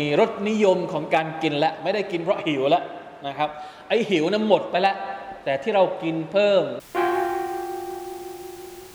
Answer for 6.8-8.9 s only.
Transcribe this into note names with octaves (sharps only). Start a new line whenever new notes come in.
F4 F#4 G5 G#5